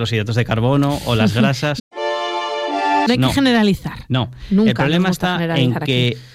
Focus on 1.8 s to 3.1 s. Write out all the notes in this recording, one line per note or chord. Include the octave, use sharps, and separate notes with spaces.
F4 A4 D5
D4 G4 F5 A5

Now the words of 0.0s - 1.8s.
los hidratos de carbono o las grasas.